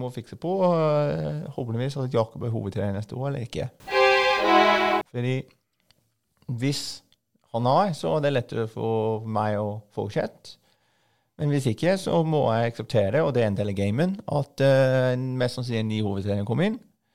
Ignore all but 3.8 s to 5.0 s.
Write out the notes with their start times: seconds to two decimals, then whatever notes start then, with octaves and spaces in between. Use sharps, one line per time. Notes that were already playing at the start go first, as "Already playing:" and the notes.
3.91 G4 C5 G#5
4.43 G#3 E4 F#4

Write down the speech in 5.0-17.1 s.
Fordi hvis han har, så er det lettere for meg å fortsette. Men hvis ikke, så må jeg akseptere, og det er en del av gamen, at uh, mest sannsynlig en ny hovedtrener kommer inn.